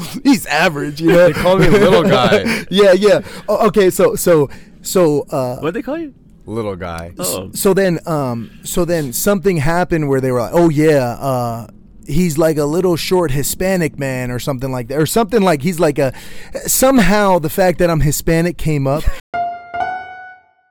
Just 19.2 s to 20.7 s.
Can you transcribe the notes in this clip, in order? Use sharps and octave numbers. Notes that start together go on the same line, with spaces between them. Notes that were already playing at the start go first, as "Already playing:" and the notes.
F5
F5
F#5